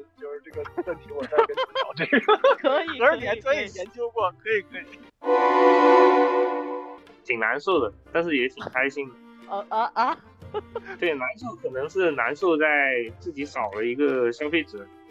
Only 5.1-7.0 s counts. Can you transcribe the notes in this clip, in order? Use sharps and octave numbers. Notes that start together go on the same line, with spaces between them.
C#4 D4 F4 F#4 B4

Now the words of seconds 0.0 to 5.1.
就是这个问题，我再跟你们聊这个。可以，可是你还专业研究过，可以可以。